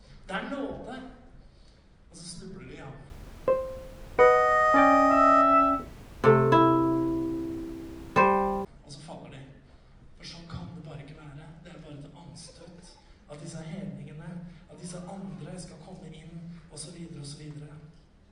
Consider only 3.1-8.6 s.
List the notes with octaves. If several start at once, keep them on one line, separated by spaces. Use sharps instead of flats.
C5
B4 D#5 F#5
C#4 D5 G5
E5
C3 A3
E4
G3 C5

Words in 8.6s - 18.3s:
Og så faller de. For sånn kan det bare ikke være. Det er bare et anstøt at disse hedningene, at disse andre skal komme inn, osv., osv.